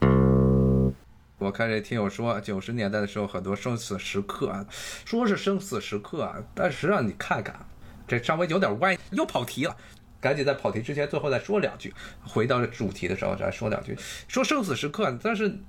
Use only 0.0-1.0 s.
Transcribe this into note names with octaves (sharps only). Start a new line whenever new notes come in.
C2